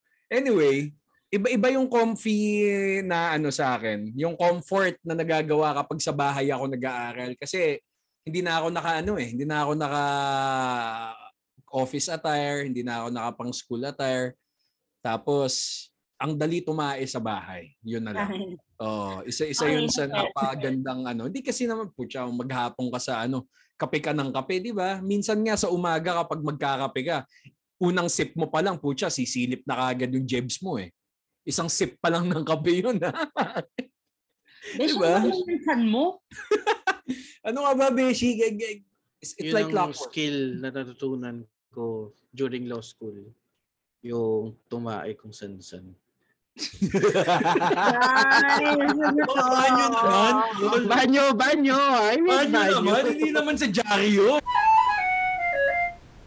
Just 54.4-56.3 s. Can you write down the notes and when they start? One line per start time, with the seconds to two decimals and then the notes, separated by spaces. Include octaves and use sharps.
54.47 B5
54.55 G#5
54.62 A5
54.78 B5
54.88 G#5
54.98 F#5
55.38 F5
55.53 C#5
55.68 F5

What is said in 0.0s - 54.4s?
Anyway, iba-iba yung comfy na ano sa akin. Yung comfort na nagagawa kapag sa bahay ako nag-aaral. Kasi hindi na ako naka ano eh, hindi na ako naka office attire, hindi na ako naka pang school attire. Tapos, ang dali tumae sa bahay. Yun na lang. Oh, isa-isa yun sa napagandang ano. Hindi kasi naman putya, maghapon ka sa ano, kape ka ng kape, di ba? Minsan nga sa umaga kapag magkakape ka, unang sip mo pa lang, putya, sisilip na kagad yung jebs mo eh. Isang sip pa lang ng kape yun ha. Beso Diba? ano mo? ano nga ba, Beshi? It's, it's Yun like ang clockwork. skill na natutunan ko during law school. Yung tumae kung san-san. banyo naman. banyo, banyo! I mean, Banyo naman, hindi naman sa dyaryo.